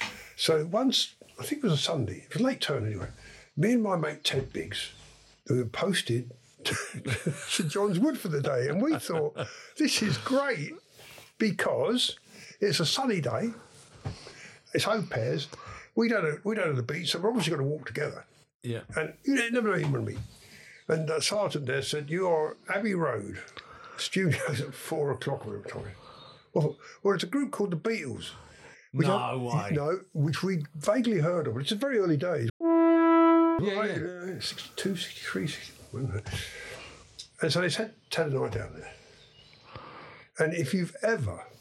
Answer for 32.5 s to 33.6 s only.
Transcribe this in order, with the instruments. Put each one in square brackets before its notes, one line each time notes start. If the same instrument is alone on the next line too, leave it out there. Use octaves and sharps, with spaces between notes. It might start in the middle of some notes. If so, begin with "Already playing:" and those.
[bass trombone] E4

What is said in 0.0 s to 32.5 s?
So once, I think it was a Sunday, it was late turn anyway, me and my mate Ted Biggs, we were posted to St John's Wood for the day, and we thought, this is great because it's a sunny day, it's au pairs, we don't have, we don't know the beach, so we're obviously going to walk together. Yeah. And you know, never know even me. And uh, the sergeant there said, You are Abbey Road, studios at four o'clock or whatever time. Well, well, it's a group called the Beatles. Which No I- way. No, which we vaguely heard of. It's very early days.